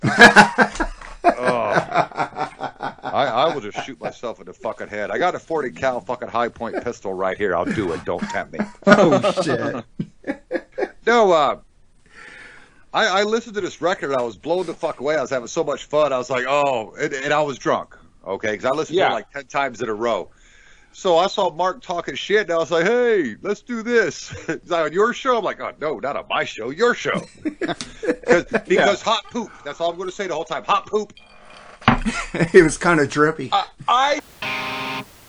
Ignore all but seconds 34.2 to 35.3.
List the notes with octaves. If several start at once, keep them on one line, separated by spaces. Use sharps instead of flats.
C3 G#3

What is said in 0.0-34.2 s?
Oh. I, I will just shoot myself in the fucking head. I got a 40 cal fucking high point pistol right here. I'll do it. Don't tempt me. oh, shit. No, uh, I, I listened to this record. I was blown the fuck away. I was having so much fun. I was like, oh, and, and I was drunk. Okay, because I listened to it like ten times in a row. So I saw Mark talking shit, and I was like, "Hey, let's do this." Is that on your show? I'm like, "Oh no, not on my show. Your show." Because because hot poop. That's all I'm going to say the whole time. Hot poop. it was kind of drippy. I, I